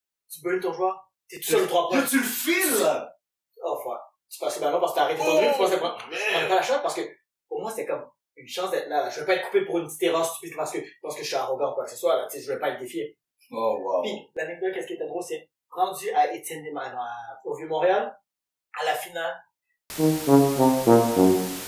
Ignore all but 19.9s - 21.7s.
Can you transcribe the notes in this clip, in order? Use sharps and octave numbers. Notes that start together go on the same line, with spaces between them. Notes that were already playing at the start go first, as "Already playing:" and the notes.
D#3
C#3
C3
A#2
F#2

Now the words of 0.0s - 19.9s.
tu burn ton joueur, t'es tout seul trois points. Yo, tu le files, là! Oh, fuck. Tu passes le ballon parce que arrêté ton dribble, tu penses pas. Oh, Je man. pas la shot parce que, pour moi, c'est comme une chance d'être là, là. Je veux pas être coupé pour une petite erreur stupide parce que, parce que je suis arrogant ou quoi que ce soit, là. Tu sais, je veux pas être défié. Oh, wow. Puis, l'anecdote, qu'est-ce qui était drôle, c'est, rendu à Étienne Desmarais, à- au Vieux-Montréal, à la finale,